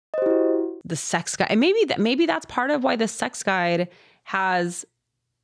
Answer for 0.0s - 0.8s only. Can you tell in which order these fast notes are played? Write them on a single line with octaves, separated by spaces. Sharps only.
D#5 C5 G4 E4 F#4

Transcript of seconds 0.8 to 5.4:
the sex guide and maybe that maybe that's part of why the sex guide has